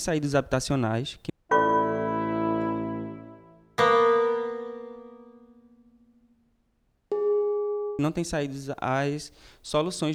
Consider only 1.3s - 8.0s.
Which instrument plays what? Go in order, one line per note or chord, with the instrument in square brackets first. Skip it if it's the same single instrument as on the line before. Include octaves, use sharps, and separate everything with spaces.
[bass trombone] A1 [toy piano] C#4 F4 C#6 [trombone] E4 [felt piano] A4 D5
[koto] A#3 B3
[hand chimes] G#4